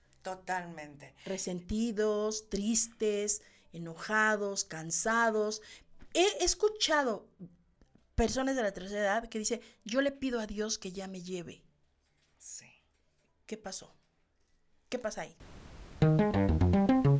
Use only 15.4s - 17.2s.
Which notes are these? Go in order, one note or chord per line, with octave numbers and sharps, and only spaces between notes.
D#3
G#3
G2
D#2
F2
G3
C4
C#3